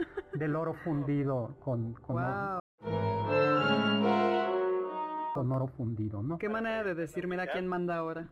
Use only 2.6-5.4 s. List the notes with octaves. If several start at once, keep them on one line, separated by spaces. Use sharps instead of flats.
G#1 A2 E3 A#4
D3 A4 C5 E6
A2 G#3 C#4 F6
F4 A#4 C5 E5 F#5
F#3
D#4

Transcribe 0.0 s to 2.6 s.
del oro fundido con, con, oro, Wow.